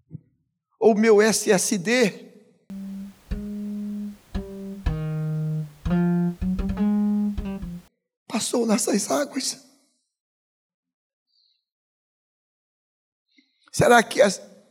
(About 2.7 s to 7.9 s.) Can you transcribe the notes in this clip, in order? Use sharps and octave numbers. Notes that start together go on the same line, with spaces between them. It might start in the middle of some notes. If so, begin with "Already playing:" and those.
Already playing: G3
G#3
G3
D#3
E3
F3
F#3
G3
G3
G#3
G#3
G3
F3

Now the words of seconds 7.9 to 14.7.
passou nessas águas? Será que as,